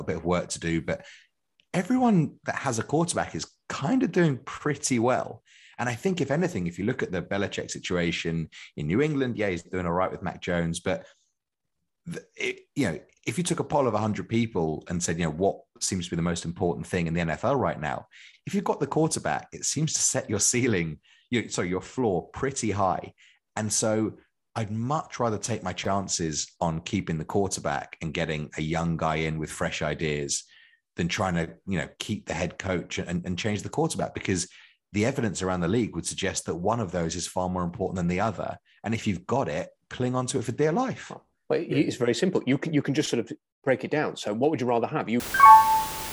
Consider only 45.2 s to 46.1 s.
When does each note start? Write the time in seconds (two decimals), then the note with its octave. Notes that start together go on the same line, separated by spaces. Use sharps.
45.34 G6
45.40 C#6
45.45 A5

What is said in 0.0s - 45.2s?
bit of work to do, but everyone that has a quarterback is kind of doing pretty well. And I think, if anything, if you look at the Belichick situation in New England, yeah, he's doing all right with Mac Jones, but it, you know, if you took a poll of 100 people and said, you know, what seems to be the most important thing in the NFL right now, if you've got the quarterback, it seems to set your ceiling you, sorry, your floor pretty high. And so I'd much rather take my chances on keeping the quarterback and getting a young guy in with fresh ideas than trying to, you know, keep the head coach and, and change the quarterback because the evidence around the league would suggest that one of those is far more important than the other. And if you've got it, cling on to it for dear life. Well, it's very simple. You can you can just sort of break it down. So, what would you rather have? You